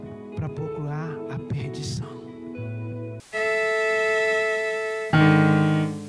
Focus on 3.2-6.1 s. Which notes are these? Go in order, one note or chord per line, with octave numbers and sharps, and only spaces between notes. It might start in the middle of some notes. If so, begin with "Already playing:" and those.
A4 E5
G#2 D3 D#3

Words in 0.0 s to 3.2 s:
para procurar a perdição.